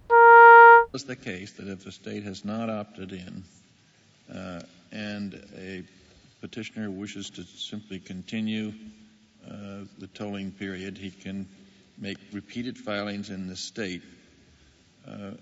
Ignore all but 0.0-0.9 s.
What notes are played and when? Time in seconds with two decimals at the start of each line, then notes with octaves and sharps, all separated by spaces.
0.12 A#4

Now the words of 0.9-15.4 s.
is the case that if the state has not opted in uh, and a petitioner wishes to simply continue the tolling period, he can make repeated filings in the state. Uh,